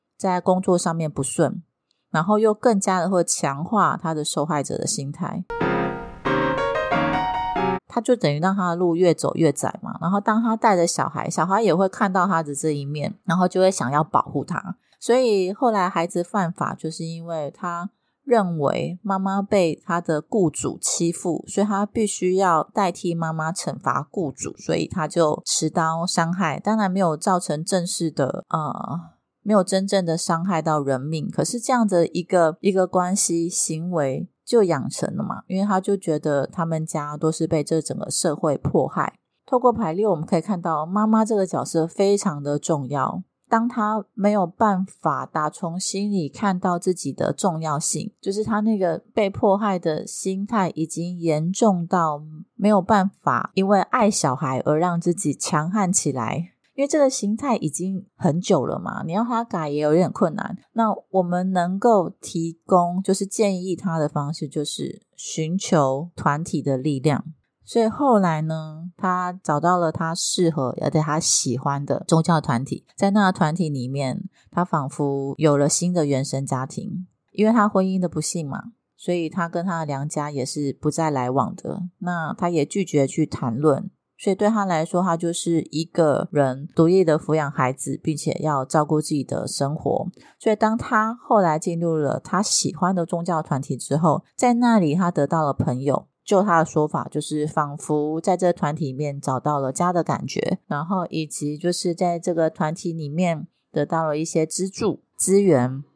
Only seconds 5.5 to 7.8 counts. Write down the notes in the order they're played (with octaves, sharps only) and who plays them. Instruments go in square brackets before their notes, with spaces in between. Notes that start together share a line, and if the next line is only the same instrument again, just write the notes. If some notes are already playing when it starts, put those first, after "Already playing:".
Already playing: [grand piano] A#4
C#2 C#3 F3 C4
C3 D#3 A#3 C#4 C5
C5
A#4 C#5
C5 D#5
F2 D#3 A#3 C#4 C#5 F5
F#5 A#5
F#5 A#5
C3 F#3 F5 G#5